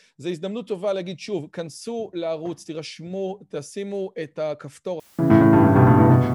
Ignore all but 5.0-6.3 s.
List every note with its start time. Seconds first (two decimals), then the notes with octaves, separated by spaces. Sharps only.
5.19 C#3 E3
5.30 A2 C#3
5.41 A2
5.53 G2
5.64 A2
5.75 G2 B2
5.87 G2 B2
5.98 A2
6.10 B2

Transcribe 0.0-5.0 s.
זו הזדמנות טובה להגיד שוב, כנסו לערוץ, תירשמו, תשימו את הכפתור,